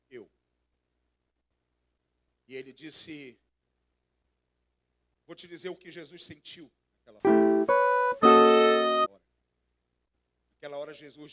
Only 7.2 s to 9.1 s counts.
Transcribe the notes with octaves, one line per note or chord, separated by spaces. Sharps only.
A3 E4 G4
B4 C#5
A#3 C#4 F#4 A4 D#5 D#6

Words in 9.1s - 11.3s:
hora. Naquela hora, Jesus